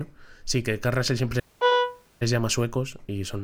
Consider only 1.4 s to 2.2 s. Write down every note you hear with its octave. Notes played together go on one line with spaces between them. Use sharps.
B4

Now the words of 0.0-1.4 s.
¿no? Sí, que Carrasel siempre